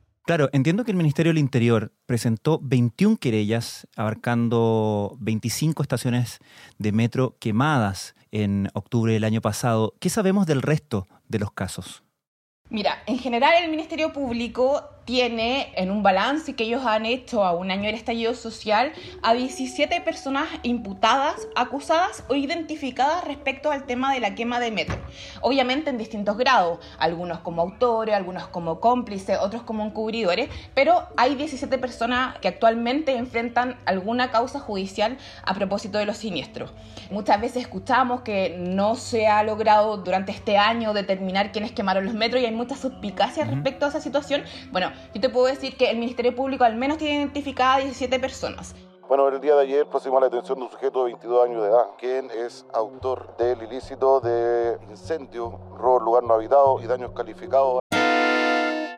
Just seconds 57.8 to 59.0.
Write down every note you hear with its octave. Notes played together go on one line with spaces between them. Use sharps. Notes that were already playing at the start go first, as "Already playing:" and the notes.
B3 D#4 F4 A4 F5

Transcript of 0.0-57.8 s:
Claro, entiendo que el Ministerio del Interior presentó 21 querellas abarcando 25 estaciones de metro quemadas en octubre del año pasado. ¿Qué sabemos del resto de los casos? Mira, en general el Ministerio Público tiene en un balance que ellos han hecho a un año del estallido social a 17 personas imputadas, acusadas o identificadas respecto al tema de la quema de metro. Obviamente en distintos grados, algunos como autores, algunos como cómplices, otros como encubridores, pero hay 17 personas que actualmente enfrentan alguna causa judicial a propósito de los siniestros. Muchas veces escuchamos que no se ha logrado durante este año determinar quiénes quemaron los metros y hay muchas suspicacias respecto a esa situación. Bueno, yo te puedo decir que el Ministerio Público al menos tiene identificadas 17 personas. Bueno, el día de ayer pusimos la atención de un sujeto de 22 años de edad, quien es autor del ilícito de incendio, robo lugar no habitado y daños calificados